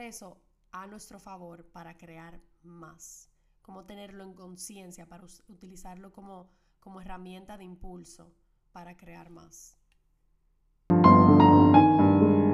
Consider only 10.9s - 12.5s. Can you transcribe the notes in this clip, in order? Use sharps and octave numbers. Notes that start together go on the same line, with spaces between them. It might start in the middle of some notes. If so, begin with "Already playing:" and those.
Already playing: G2 D3 F3
G1 C6
D3
A#5
G2
D#3 G#5
G2
G#3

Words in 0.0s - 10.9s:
eso a nuestro favor para crear más, cómo tenerlo en conciencia, para utilizarlo como, como herramienta de impulso para crear más.